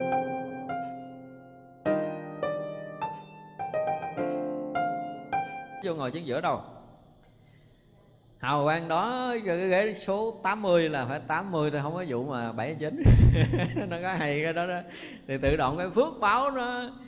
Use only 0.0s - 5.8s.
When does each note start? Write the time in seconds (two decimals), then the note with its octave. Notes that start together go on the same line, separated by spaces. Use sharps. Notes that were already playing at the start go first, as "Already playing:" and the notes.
Already playing: C3 F3 C4 G5
0.12 G5
0.69 F5
1.85 D#3 G3 D4 F4 D#5
2.43 D5
3.02 A5
3.59 G5
3.74 D#5
3.87 G5
4.02 G5
4.17 D3 F3 A3 C4 F5
4.75 F5
5.33 G5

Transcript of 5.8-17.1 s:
vô ngồi trên giữa đâu. Hào quang đó, cái ghế số 80 là phải 80 thôi, không có vụ mà 79 nó có hay cái đó đó. Thì tự động cái phước báo nó